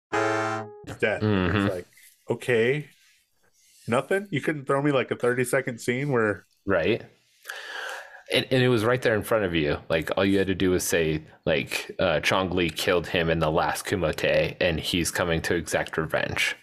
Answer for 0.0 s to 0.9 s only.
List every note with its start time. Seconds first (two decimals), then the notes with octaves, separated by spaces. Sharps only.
0.13 A2 F4 G#4 A4 G5